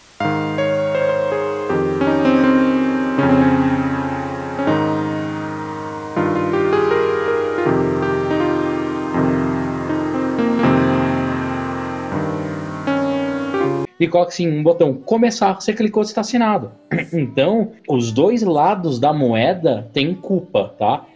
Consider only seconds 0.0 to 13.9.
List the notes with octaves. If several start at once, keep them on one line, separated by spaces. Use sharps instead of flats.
G#2 D#3 F5
C#5
C5
C#5
C5
G#4
F2 D#3 G4
C#4
D#4
C4
C4
F2 C#3 C#4
C4
C#4
C#4
G#2 D#3 D#4
G2 D#3 F4
F4
G4
G#4
A#4
A#4
F4
F2 C3 D#3 G4
G4
D#4
F4
F2 C3 D#3
D#4
C4
A#3
A#3
F2 C3 D#3 C4
G2 D#3
C#4
G4
C#3 F4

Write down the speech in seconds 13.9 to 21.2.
e coloca assim um botão começar, você clicou, está assinado. Então, os dois lados da moeda têm culpa, tá?